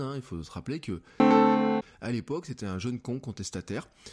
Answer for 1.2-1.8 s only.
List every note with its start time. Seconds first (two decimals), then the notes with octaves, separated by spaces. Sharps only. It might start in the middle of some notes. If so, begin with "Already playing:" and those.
Already playing: D3 A3 C4
1.30 A4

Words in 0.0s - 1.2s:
Hein, il faut se rappeler que